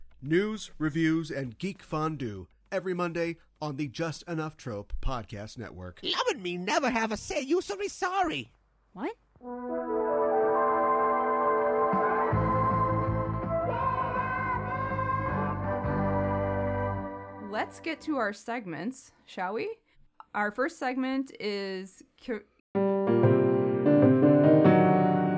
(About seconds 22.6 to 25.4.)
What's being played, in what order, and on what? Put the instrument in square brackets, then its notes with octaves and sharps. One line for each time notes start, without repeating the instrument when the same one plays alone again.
[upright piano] G3
A#2 A#3
C3 C4
D3 D4
C3 C4
D3 D4
D#3 D#4
F#3 F#4